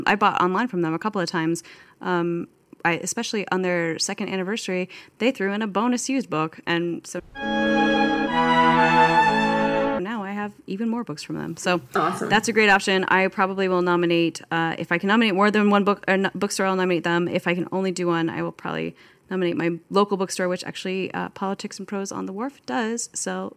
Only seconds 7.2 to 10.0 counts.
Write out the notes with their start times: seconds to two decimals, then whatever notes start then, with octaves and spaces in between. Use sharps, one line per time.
7.38 D#3 A3 C#4 G#5
8.31 E3 B3 B5
8.78 A5
9.25 E3 A3 C#4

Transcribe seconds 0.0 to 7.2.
I bought online from them a couple of times. Um, I, especially on their second anniversary, they threw in a bonus used book, and so